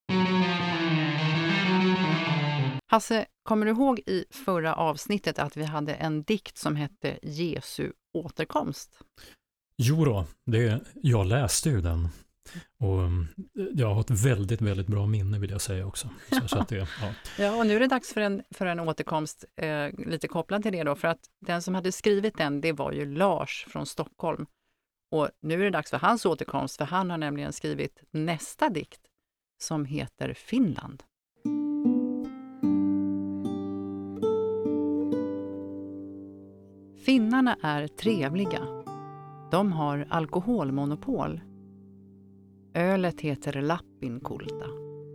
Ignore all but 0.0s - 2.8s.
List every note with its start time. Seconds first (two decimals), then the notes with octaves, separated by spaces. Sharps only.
0.10 F#3
0.25 F#3
0.41 F3
0.61 F3
0.72 E3
0.87 D#3
1.03 D3
1.18 D#3
1.34 E3
1.49 G3
1.65 F#3
1.80 F#3
1.96 F#3
2.04 D#3
2.12 E3
2.27 D3
2.58 C3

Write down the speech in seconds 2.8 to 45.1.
Hasse, kommer du ihåg i förra avsnittet att vi hade en dikt som hette Jesu återkomst? Jo då, det, jag läste ju den. Och mm, jag har ett väldigt, väldigt bra minne vill jag säga också. Så, så det, ja. Ja, och nu är det dags för en, för en återkomst, eh, lite kopplad till det då, för att den som hade skrivit den, det var ju Lars från Stockholm. Och nu är det dags för hans återkomst, för han har nämligen skrivit nästa dikt som heter Finland. Finnarna är trevliga. De har alkoholmonopol. Ölet heter Lappinkulta.